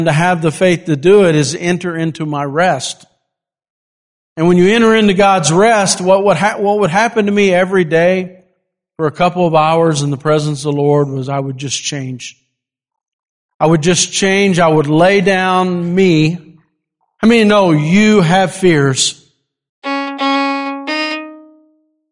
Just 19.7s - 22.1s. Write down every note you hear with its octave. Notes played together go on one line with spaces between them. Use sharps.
C#4
C#4
D#4